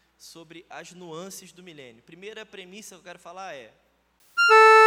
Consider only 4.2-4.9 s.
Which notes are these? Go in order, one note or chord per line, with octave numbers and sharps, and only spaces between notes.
F6
A4 E6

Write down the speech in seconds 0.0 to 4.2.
sobre as nuances do milênio. Primeira premissa que eu quero falar é: